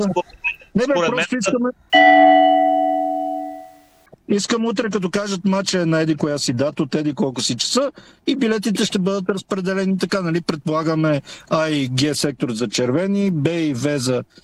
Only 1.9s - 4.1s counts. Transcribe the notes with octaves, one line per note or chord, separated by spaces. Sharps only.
D4 E5 F#5 B6 F#7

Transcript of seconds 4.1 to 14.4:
искам утре, като кажат матча е на еди коя си дата, от еди колко си часа и билетите ще бъдат разпределени така, нали? Предполагаме А и Г сектор за червени, Б и В за